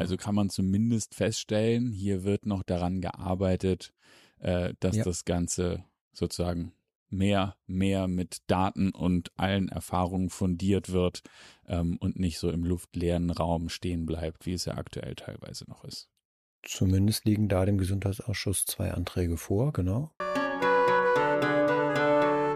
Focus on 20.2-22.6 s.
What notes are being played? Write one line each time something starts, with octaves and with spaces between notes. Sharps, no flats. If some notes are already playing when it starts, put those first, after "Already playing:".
Already playing: F#3 D5
C#4
F#3 B4
F#3
B4
D3 A4
D3 G#4
D3 B4
A4
G#4
D3 A4
F#3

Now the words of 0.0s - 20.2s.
also kann man zumindest feststellen, hier wird noch daran gearbeitet, äh, dass ja. das Ganze sozusagen mehr, mehr mit Daten und allen Erfahrungen fundiert wird ähm, und nicht so im luftleeren Raum stehen bleibt, wie es ja aktuell teilweise noch ist. Zumindest liegen da dem Gesundheitsausschuss zwei Anträge vor, genau.